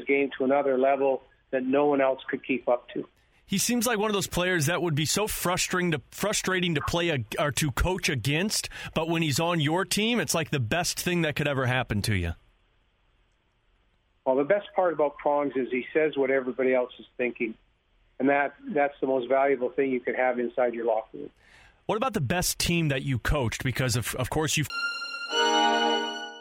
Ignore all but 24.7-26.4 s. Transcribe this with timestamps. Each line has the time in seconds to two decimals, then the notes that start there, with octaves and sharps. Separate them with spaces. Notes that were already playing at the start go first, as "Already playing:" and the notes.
Already playing: F6
25.30 A#3 D#4 G#4 F#6
25.72 F#6